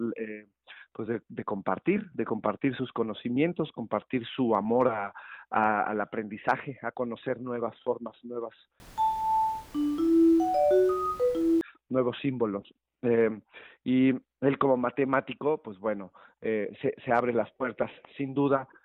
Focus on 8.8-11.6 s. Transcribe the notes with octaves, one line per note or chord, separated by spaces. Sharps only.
A5
D4
E4
F#5
D5
F#4
D#6
B4
E4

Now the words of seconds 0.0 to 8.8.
eh, pues de, compartir, de compartir sus conocimientos, compartir su amor a, al aprendizaje, a conocer nuevas formas, nuevas,